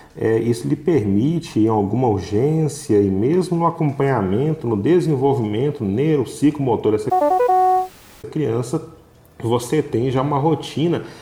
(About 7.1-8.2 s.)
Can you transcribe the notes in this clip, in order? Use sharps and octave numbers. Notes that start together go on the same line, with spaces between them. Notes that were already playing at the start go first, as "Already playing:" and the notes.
F#4
D4
F#4
B4
F#4